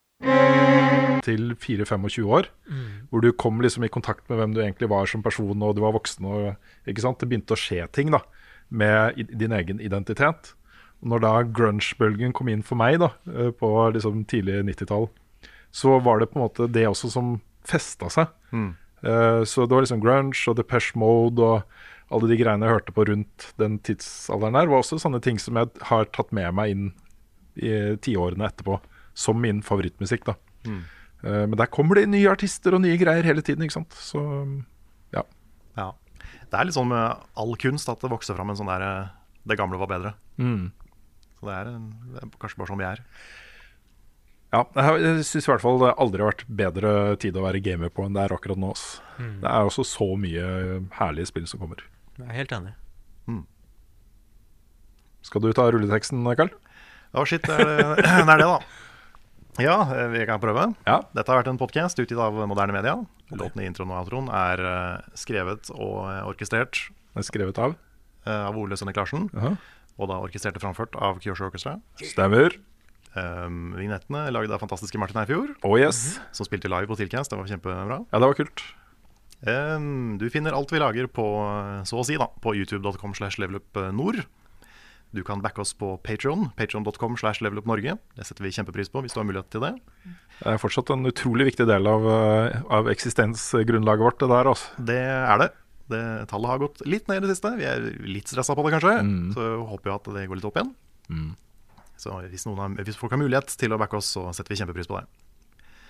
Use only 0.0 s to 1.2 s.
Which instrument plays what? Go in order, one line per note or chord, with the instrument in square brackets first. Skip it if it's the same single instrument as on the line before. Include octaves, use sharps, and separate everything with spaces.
[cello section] C#3 C4 C#4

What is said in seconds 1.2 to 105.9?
til 4-25 år. Mm. Hvor du kom liksom i kontakt med hvem du egentlig var som person, og du var voksen. Og, ikke sant? Det begynte å skje ting da med din egen identitet. Og når da grunge-bølgen kom inn for meg da eh, på liksom tidlig 90-tall, så var det på en måte det også som festa seg. Mm. Uh, Så det var liksom grunge og Depeche Mode og alle de greiene jeg hørte på rundt den tidsalderen der, var også sånne ting som jeg har tatt med meg inn i tiårene etterpå, som min favorittmusikk. da. Mm. Uh, Men der kommer det nye artister og nye greier hele tiden, ikke sant. Så ja. Ja. Det er litt sånn med all kunst at det vokser fram en sånn der eh, Det gamle var bedre. Mm. Så det er, en- det er kanskje bare sånn vi er. Ja, jeg har- syns i hvert fall det aldri har vært bedre tid å være gamer på enn det er akkurat nå. Mm. Det er også så mye herlige spill som kommer. Jeg er helt enig. Skal du ta rulleteksten, Karl? Å, shit. Det er det, det er det, da. Ja, eh, vi kan prøve. Dette har vært en podkast utgitt av Moderne Media. Låten i introen og outroen er eh, skrevet og eh, orkestrert Er skrevet av? av Ole Sønne Klarsen. Jaha. Og da orkestrert og framført av Kyosho Orchestra. Stemmer. Um, vignettene lagd av fantastiske Martin Eifjord. Oh, yes. Som spilte live på Tilcast. Det var kjempebra. Ja, det var kult. Um, du finner alt vi lager på så å si da, på youtube.com slash levelupnord. Du kan backe oss på Patreon, patreon.com slash levelupnorge. Det setter vi kjempepris på hvis du har mulighet til det. Det er fortsatt en utrolig viktig del av, eh, av eksistensgrunnlaget vårt, det der. Altså. Det er det. det. Tallet har gått litt ned i det siste. Vi er litt stressa på det, kanskje. Så håper vi at det går litt opp igjen. Mm. Så hvis, noen har, hvis folk har mulighet til å backe oss, så setter vi kjempepris på det.